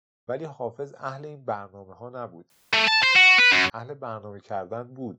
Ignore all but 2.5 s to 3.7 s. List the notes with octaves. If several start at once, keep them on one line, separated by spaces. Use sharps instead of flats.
A3
A5
C5
F#4
B4
F#2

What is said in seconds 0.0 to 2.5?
ولی حافظ اهل این برنامه ها نبود.